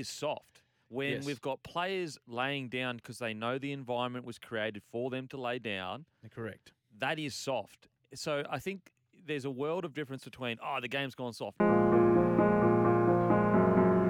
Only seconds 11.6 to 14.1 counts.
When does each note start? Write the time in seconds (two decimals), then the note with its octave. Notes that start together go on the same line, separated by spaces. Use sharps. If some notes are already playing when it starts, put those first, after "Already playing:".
Already playing: F3 G#3
11.69 A#2
11.92 A#2
12.15 F3
12.38 G#3
12.61 A#2
12.84 A#2
13.07 F3
13.30 G#3
13.54 F#2
13.77 F#2